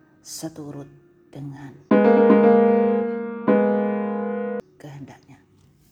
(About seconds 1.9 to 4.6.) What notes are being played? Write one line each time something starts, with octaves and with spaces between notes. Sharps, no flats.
G#3 B3
A#3
A#3
G#3
A#3
G#3 B3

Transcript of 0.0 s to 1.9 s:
seturut dengan